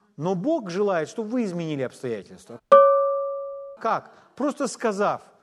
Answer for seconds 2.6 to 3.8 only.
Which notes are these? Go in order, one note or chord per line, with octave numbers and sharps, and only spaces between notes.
C#5 D6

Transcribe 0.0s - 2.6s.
Но Бог желает, чтобы вы изменили обстоятельства.